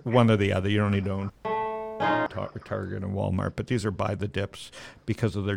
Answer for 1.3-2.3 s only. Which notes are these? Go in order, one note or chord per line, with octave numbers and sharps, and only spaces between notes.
A3
C#4 D#4 F4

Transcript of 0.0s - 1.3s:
one or the other. You don't need to own